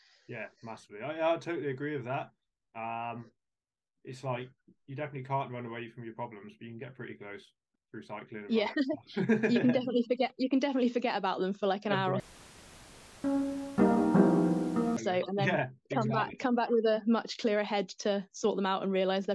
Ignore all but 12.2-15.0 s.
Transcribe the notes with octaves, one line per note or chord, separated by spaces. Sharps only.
C#4
G3 A#3 D#4
F3 G3 B3 D#4 E4
A#3